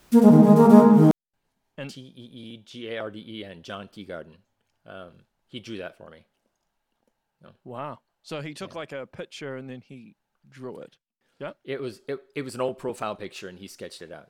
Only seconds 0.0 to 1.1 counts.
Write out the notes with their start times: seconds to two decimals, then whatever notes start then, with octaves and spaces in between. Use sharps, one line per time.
0.12 A#3
0.22 G#3
0.32 D#3
0.44 G#3
0.57 A#3
0.70 G#3
0.95 D#3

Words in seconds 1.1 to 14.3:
And- T E E G A R D E N. John Teegarden. Um, he drew that for me. Wow. So he took like a picture and then he drew it. Yeah, It was it, it was an old profile picture, and he sketched it out.